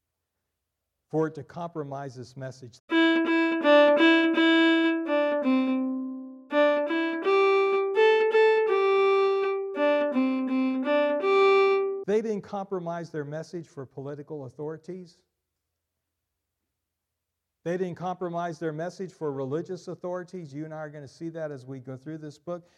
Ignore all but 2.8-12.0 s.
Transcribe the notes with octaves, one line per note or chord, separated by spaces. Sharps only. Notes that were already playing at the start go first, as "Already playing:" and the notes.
E4
E4
D4
E4
E4
D4
C4
D4
E4
G4
A4
A4
G4
D4
C4
C4
D4
G4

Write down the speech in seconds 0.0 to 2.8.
for it to compromise this message.